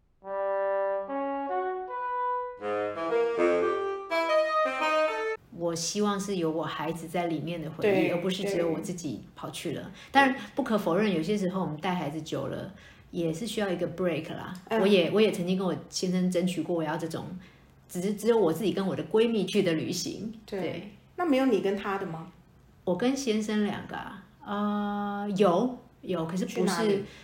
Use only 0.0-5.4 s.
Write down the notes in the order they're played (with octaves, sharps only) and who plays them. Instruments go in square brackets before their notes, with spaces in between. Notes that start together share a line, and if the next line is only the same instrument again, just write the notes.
[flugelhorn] G3
C#4
F#4
B4
[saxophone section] G#2
E3
A#3
F2
G4
E4
D#5
C4
D#4
A4